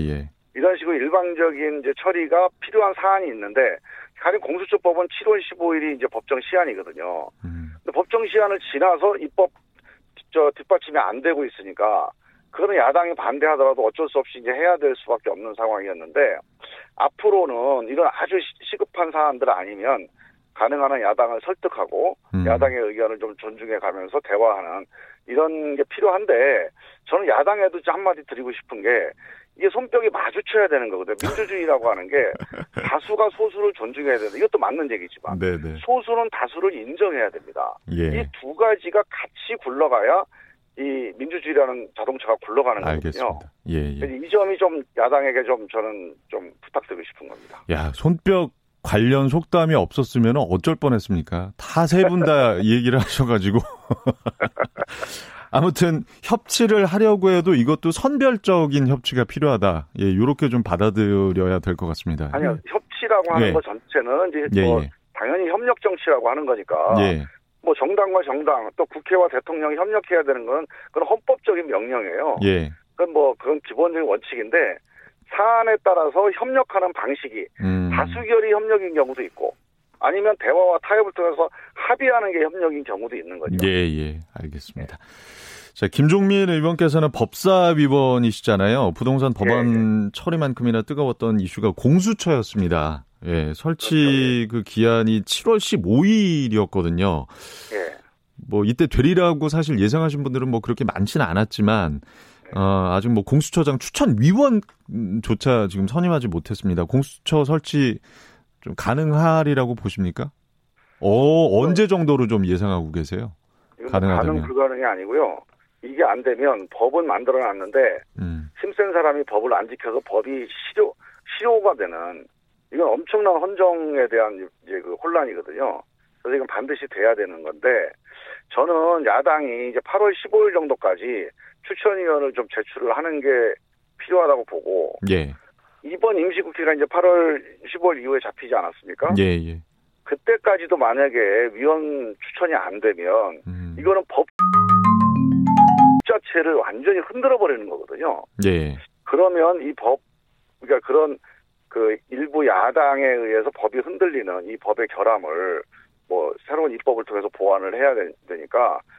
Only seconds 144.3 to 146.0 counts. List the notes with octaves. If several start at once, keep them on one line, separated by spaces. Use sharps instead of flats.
F#3 D#6
G#2 D#6
F#3 D#6
A3 C6
C#3 C6
C4
F#3
A3 A5
G#5
D#3
F#5
C4 G#5